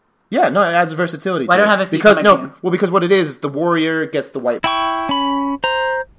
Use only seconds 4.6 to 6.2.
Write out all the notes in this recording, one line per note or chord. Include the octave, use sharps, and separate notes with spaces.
E4 G5 C#6
C#4 B5
C5 A#5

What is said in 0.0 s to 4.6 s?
Yeah, no, it adds versatility. Why to don't it. have a thief because no, well, because what it is, the warrior gets the white